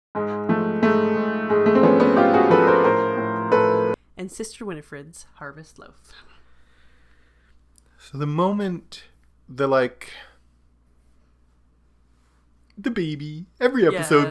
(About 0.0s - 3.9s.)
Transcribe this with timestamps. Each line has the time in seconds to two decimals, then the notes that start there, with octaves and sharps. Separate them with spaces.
0.15 G#2 G#3
0.49 F3 A3
0.82 G#2 A3
1.16 G#2
1.49 G#2 G#3
1.66 A3
1.75 C4
1.83 F3 B3 C#4
2.00 B3 C#4
2.17 G#2 F4 G4
2.34 F#4 G#4
2.50 F3 A4 B4
2.67 A#4 C5
2.84 A2 A#4 C5
3.17 A2
3.52 A2 A4 B4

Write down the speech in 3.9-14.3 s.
and Sister Winifred's harvest loaf. So the moment the like the baby every episode Yeah.